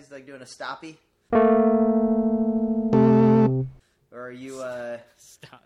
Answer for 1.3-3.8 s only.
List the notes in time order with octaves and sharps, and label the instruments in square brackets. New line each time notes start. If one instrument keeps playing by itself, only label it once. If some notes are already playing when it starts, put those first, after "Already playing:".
[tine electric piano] A3 A#3
[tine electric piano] C3 [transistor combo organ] A3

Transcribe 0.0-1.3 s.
He's like doing a stoppy,